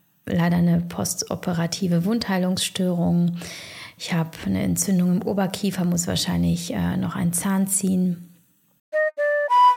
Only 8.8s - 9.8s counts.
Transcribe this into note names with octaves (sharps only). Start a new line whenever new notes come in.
D#5
D5
B5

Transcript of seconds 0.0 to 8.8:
äh, leider eine postoperative Wundheilungsstörung. Ich habe eine Entzündung im Oberkiefer, muss wahrscheinlich äh, noch einen Zahn ziehen.